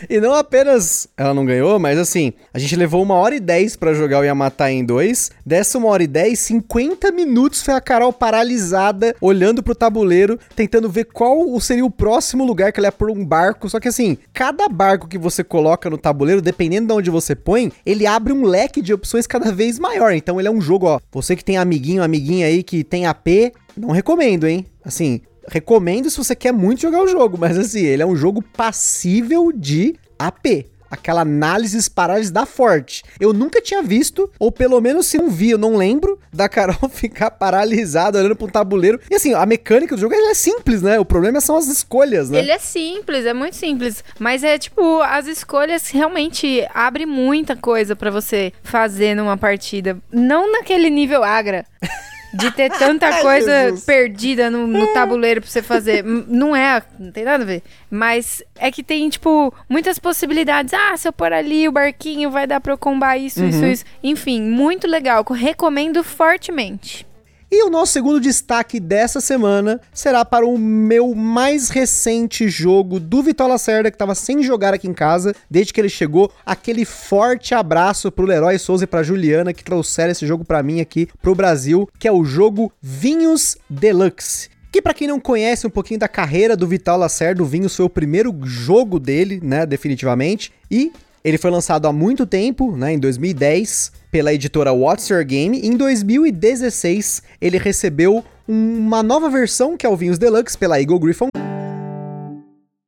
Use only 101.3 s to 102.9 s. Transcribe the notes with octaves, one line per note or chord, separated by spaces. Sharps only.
D3 G3